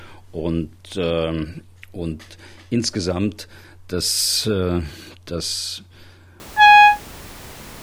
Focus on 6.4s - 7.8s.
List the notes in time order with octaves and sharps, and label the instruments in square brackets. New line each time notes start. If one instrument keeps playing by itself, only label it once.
[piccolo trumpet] G#5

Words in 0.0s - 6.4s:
Und, ähm, und insgesamt das, äh, das